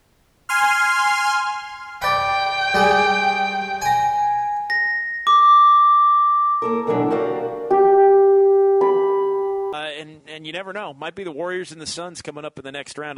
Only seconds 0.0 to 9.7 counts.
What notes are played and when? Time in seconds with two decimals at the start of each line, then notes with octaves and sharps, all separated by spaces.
0.49 G#5 C6 F6
2.02 D5 G5 B5
2.74 G3 G#4
3.82 G#5 A#5
4.70 A#6
5.27 D6
6.62 A#3 A4 A#4
6.87 B2 D3 E3 F#3 D4 A4
7.10 F#4 G4 A#4 D5 F5
7.70 G4
8.81 B5